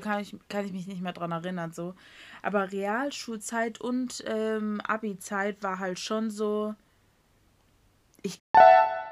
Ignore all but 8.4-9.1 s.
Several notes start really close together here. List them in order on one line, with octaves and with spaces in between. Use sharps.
A5 F#5 E5